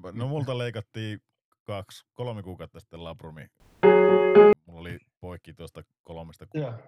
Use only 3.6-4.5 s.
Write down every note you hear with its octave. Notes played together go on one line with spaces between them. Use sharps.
F#3 G#4
F#3
G#3 G#4